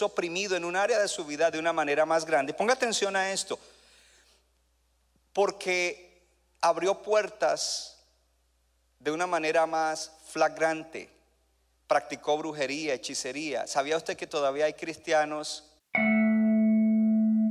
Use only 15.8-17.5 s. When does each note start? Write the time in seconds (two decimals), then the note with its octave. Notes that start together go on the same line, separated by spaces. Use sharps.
15.95 A3 E5 F#5